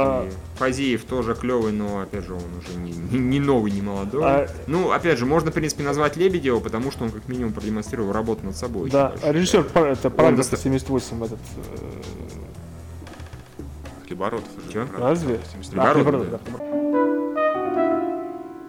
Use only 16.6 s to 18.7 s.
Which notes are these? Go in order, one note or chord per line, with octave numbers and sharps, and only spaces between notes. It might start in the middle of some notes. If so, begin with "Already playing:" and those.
Already playing: D4
D4
E4 B4
D#5
F#4
F4
E4 E5
F4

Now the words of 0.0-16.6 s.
А. Фазиев тоже клевый, но, опять же, он уже не, не- не новый, не молодой. А- Ну, опять же, можно, в принципе, назвать Лебедева, потому что он, как минимум, продемонстрировал работу над собой. да, а режиссер это параграф доста- 78 этот. Хлебородов. правда. Разве? 73. Хлебородов, да.